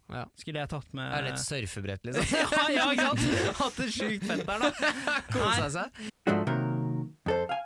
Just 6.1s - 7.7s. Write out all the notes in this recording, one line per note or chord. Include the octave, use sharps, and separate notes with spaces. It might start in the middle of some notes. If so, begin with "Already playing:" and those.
G#2 F3 G#3 A3 D4 F#4
C3 D#3 F#3 A#3 A#4
F2 A4 C5
F5 G#5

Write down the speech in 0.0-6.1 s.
Ja. Skulle jeg tatt med Det er litt surfebrett, liksom. ja, ja, ikke sant? Hatt det sjukt fett der, da. Kosa seg.